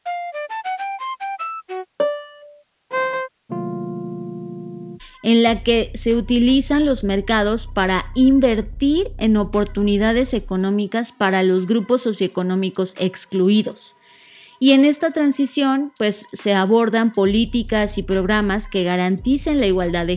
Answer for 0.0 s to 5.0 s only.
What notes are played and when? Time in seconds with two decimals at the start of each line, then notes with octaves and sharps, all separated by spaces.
0.06 F5
0.33 D5
0.50 A5
0.64 F#5
0.79 G5
1.00 C6
1.20 G5
1.39 E6
1.69 F#4
2.00 D5
2.93 C5
3.49 C3 D#3 F#3 A3 A#3 F4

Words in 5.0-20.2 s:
en la que se utilizan los mercados para invertir en oportunidades económicas para los grupos socioeconómicos excluidos. Y en esta transición, pues se abordan políticas y programas que garanticen la igualdad de